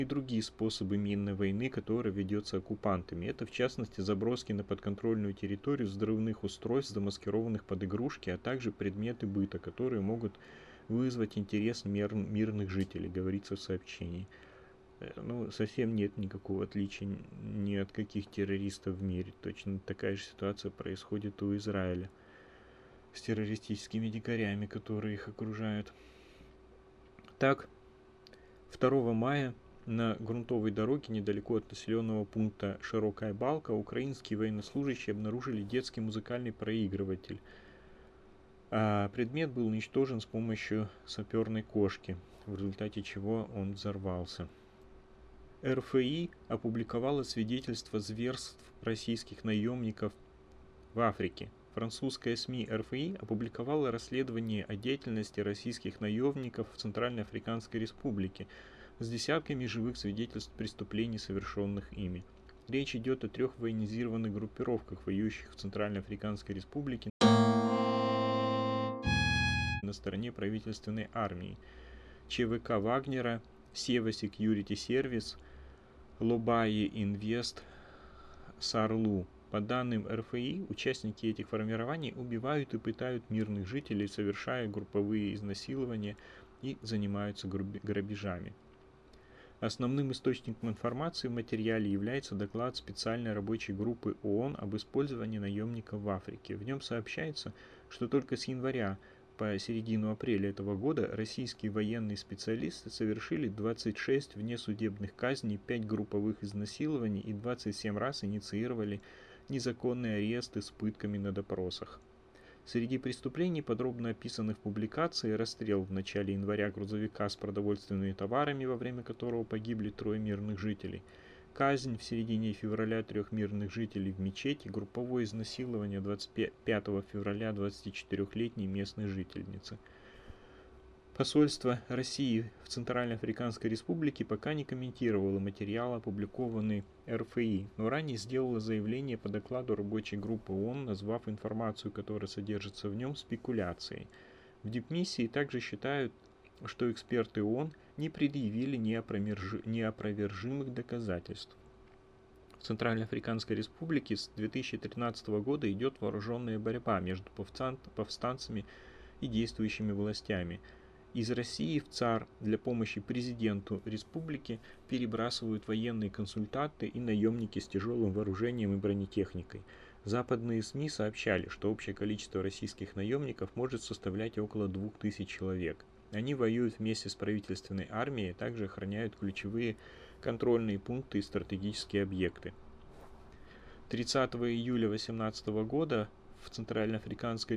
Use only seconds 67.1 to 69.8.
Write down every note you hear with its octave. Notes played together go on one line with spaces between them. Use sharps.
A2 A#3
C4
B1 E2 G#2 G#5